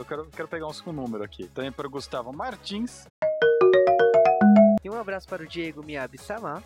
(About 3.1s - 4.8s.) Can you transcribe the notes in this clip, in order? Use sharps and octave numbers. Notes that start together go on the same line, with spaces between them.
D#5
A#4
F#4
C#5
F5
A#4
E5
F#5
G#3
E5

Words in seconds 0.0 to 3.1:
Eu quero, quero pegar uns com número aqui. Também para o Gustavo Martins.